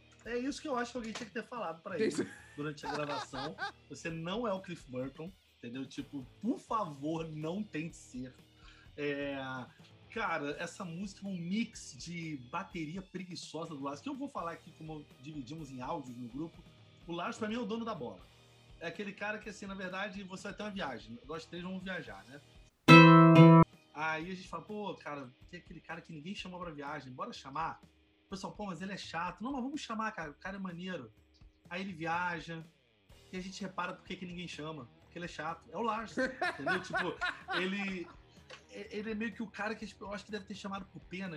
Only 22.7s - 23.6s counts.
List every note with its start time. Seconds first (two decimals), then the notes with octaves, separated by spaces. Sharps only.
22.88 E3 C5 E5
23.35 E3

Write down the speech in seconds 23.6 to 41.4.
Aí a gente fala, pô, cara, tem aquele cara que ninguém chamou pra viagem, bora chamar. O pessoal, pô, mas ele é chato. Não, mas vamos chamar, cara, o cara é maneiro. Aí ele viaja, e a gente repara por que que ninguém chama. Porque ele é chato. É o Lars, entendeu? tipo, ele, ele é meio que o cara que eu acho que deve ter chamado por pena